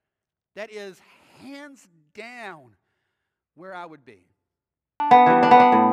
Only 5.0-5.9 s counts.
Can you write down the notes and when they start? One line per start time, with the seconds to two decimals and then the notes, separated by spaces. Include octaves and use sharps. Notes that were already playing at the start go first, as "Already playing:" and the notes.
Already playing: D4
5.11 B3
5.26 E3 G3
5.43 D4
5.51 B3
5.60 D4
5.72 A2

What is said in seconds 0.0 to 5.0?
That is hands down where I would be.